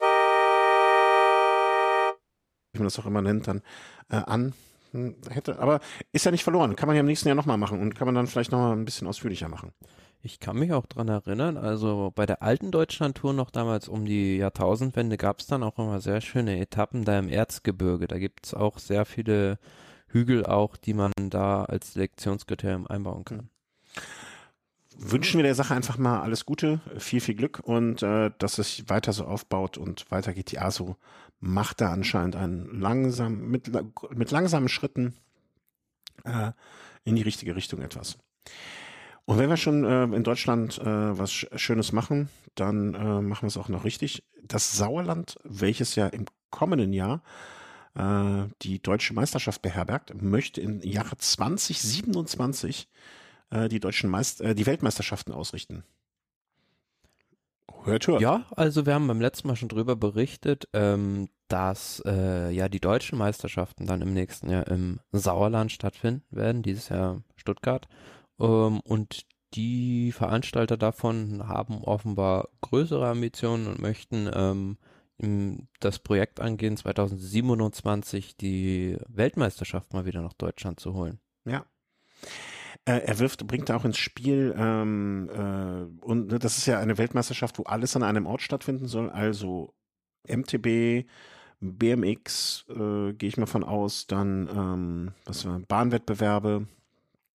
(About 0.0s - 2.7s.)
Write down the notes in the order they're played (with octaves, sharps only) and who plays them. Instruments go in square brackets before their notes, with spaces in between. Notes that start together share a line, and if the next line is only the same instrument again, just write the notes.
[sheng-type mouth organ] G4 A#4 D#5